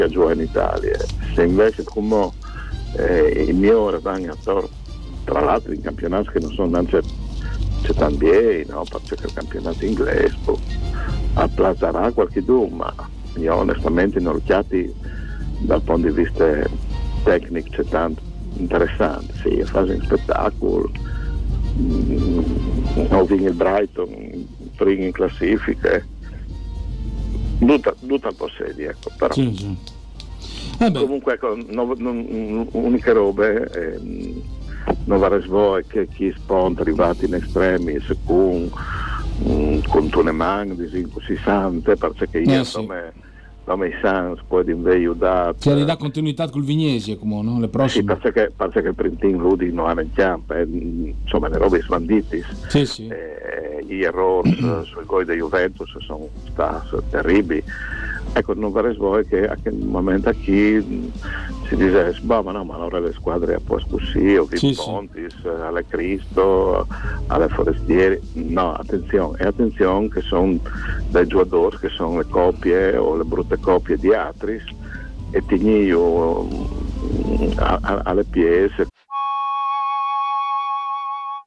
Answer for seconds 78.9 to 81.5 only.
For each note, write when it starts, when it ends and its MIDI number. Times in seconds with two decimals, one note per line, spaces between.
79.11 81.37 80
79.11 81.37 85